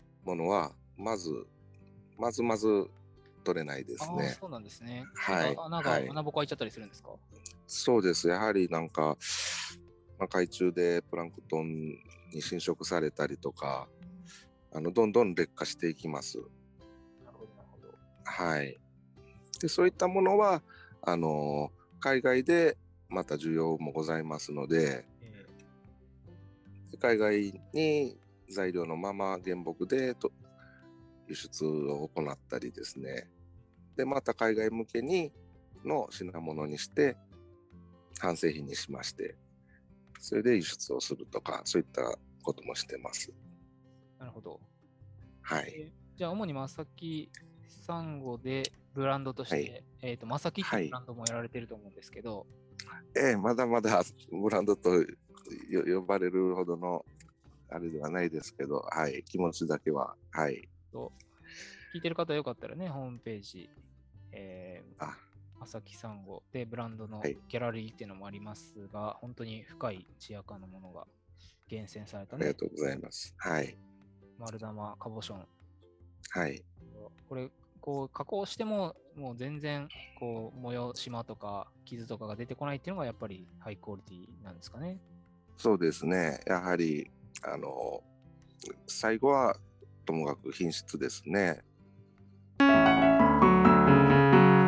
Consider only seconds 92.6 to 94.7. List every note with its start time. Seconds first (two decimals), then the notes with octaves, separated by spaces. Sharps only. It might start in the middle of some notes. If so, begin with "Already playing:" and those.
Already playing: C#4
92.69 E5
92.74 A1
92.86 F#5
92.97 C#4 E5
93.19 D2 B5
93.42 F#3 C#6
93.65 D2 E6
93.87 C#3
94.10 C#3
94.33 F#3